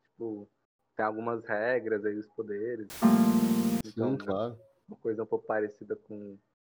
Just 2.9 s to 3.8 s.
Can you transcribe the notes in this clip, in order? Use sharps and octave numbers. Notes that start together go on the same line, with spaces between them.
A#2 F3 G3 A3 A#3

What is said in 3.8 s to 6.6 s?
Sim, então, claro. Uma coisa um pouco parecida com